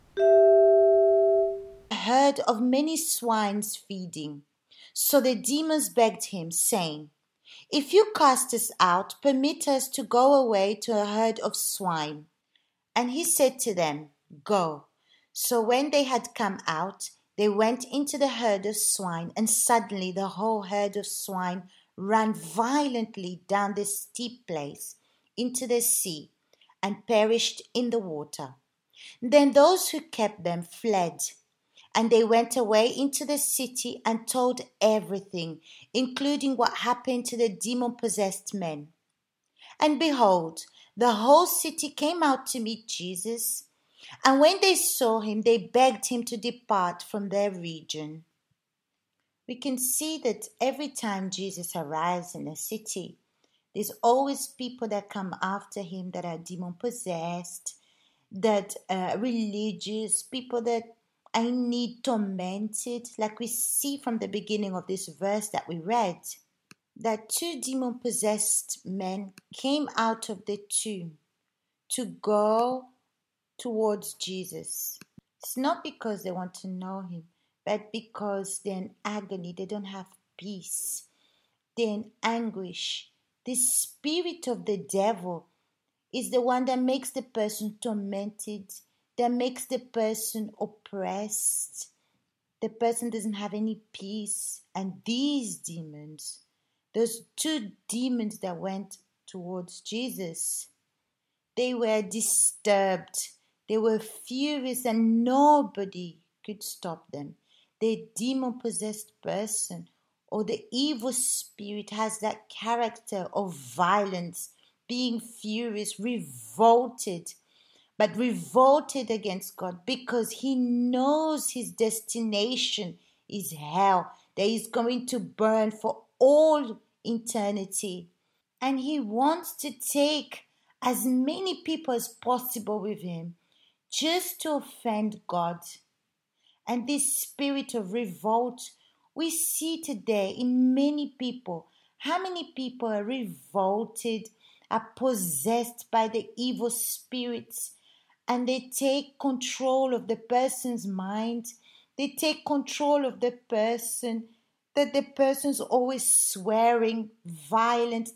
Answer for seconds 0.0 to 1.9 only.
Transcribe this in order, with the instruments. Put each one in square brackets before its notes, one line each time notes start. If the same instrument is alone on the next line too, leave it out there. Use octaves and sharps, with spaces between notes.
[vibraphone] G4 E5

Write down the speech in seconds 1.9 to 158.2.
herd of many swines feeding. So the demons begged him, saying, If you cast us out, permit us to go away to a herd of swine. And he said to them, Go. So when they had come out, they went into the herd of swine, and suddenly the whole herd of swine ran violently down the steep place into the sea and perished in the water. Then those who kept them fled, and they went away into the city and told everything, including what happened to the demon possessed men. And behold, the whole city came out to meet Jesus. And when they saw him, they begged him to depart from their region we can see that every time Jesus arrives in a city, there's always people that come after him that are demon possessed, that religious, people that I need tormented, like we see from the beginning of this verse that we read, that two demon possessed men came out of the tomb to go towards Jesus. It's not because they want to know him, but because they're in agony, they don't have peace, they're in anguish. The spirit of the devil is the one that makes the person tormented, that makes the person oppressed. The person doesn't have any peace. And these demons, those two demons that went towards Jesus, they were disturbed. They were furious, and nobody could stop them the demon possessed person or the evil spirit has that character of violence, being furious, revolted, but revolted against God because he knows his destination is hell, that he's going to burn for all eternity. And he wants to take as many people as possible with him just to offend God. And this spirit of revolt we see today in many people. How many people are revolted, are possessed by the evil spirits, and they take control of the person's mind? They take control of the person, that the person's always swearing, violent,